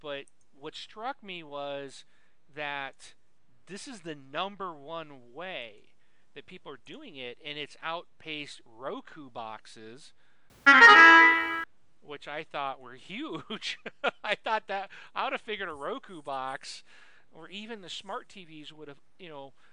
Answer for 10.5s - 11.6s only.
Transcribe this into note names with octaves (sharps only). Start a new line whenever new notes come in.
C#4
C4
A#4
G#4
E4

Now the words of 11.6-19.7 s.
which I thought were huge. I thought that I would have figured a Roku box, or even the smart TVs would have, you know,